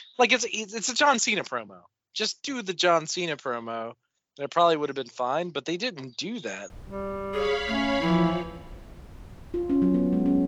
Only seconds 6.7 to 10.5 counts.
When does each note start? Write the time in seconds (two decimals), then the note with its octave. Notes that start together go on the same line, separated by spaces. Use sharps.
6.88 G3
7.33 G#4 C#5 F5 B5
7.68 A3 C#4
8.01 E3 F3 E4
9.54 F4
9.70 C#4
9.82 F#3
9.94 B3
10.13 G#3
10.26 C#4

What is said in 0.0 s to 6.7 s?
like it's a, it's a John Cena promo. Just do the John Cena promo. And it probably would have been fine, but they didn't do that.